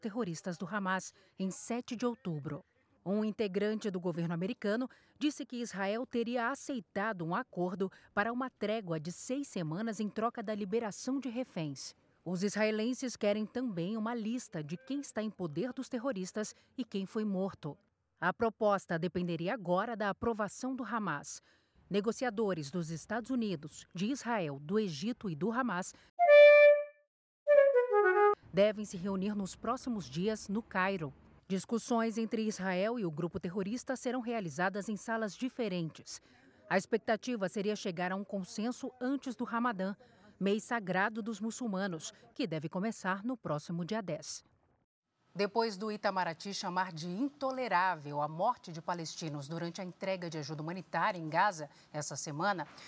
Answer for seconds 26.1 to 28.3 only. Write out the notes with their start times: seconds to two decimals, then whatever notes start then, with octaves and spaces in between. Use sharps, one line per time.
26.18 F5
26.26 D5
27.47 D5
27.55 C#5
27.73 B4
27.90 G#4
28.02 F#4
28.13 G#4